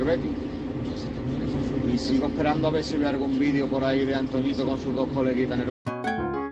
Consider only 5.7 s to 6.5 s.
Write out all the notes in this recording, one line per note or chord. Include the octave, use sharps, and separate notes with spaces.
B2 C#4
E2 A3 F#5 G5 G#6
C#2 G#2 F4
C#4 G#4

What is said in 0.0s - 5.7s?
Betis. Y sigo esperando a ver si veo algún vídeo por ahí de Antonito con sus dos coleguitas en el